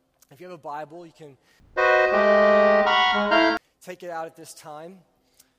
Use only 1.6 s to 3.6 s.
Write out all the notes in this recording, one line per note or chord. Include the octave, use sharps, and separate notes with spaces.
F#4 B4 C5 D#5
G#3 A3 G4 D#5
F#5 A#5 B5 C#6 F6
G#3
A3 E4 F5 A#5 F6 G6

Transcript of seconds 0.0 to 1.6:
if you have a Bible, you can